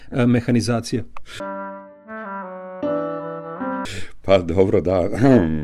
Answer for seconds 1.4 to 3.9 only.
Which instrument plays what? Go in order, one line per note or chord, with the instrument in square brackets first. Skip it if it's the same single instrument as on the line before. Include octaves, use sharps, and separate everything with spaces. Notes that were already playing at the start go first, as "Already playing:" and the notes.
Already playing: [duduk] G3 [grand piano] D4
[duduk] A3
G3
F#3
[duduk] E3 [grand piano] D4
[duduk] E3
E3
[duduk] G3 [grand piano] C4